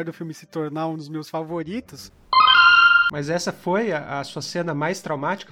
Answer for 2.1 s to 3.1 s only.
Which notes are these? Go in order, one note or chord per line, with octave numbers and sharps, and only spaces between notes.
C6
D#6
G6
F6